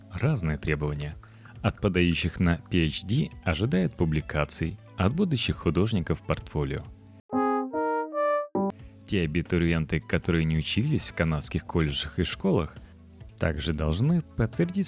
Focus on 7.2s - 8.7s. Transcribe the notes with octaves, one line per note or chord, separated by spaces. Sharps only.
C4 G#4
D#4 A#4
D5
G3